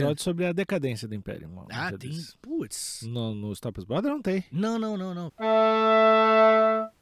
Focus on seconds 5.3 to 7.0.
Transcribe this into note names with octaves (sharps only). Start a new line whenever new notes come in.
A3 E5